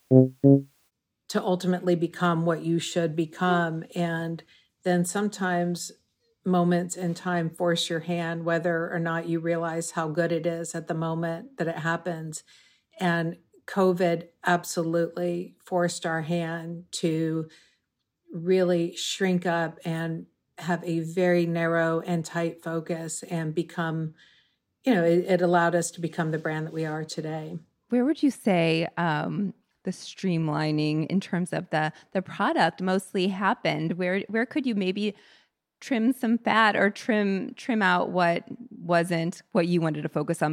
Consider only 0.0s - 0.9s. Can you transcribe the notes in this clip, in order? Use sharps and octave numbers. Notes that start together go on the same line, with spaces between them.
C3
C#3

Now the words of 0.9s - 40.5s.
to ultimately become what you should become and then sometimes moments in time force your hand whether or not you realize how good it is at the moment that it happens and covid absolutely forced our hand to really shrink up and have a very narrow and tight focus and become, you know, it, it allowed us to become the brand that we are today. Where would you say um, the streamlining in terms of the the product mostly happened? Where where could you maybe trim some fat or trim trim out what wasn't what you wanted to focus on